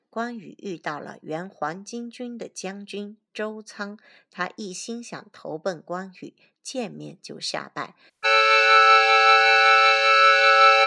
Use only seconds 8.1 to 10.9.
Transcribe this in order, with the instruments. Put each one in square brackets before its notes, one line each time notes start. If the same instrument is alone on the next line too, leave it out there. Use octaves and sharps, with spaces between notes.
[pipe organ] A4 C#5 G5 A5 E6 F#6